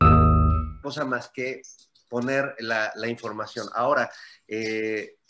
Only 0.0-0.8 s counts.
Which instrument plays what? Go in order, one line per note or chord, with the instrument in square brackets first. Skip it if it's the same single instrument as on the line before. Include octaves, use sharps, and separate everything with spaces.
[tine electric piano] G#1 D#2 D#6 E6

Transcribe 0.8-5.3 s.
cosa más que poner la, información. Ahora, eh,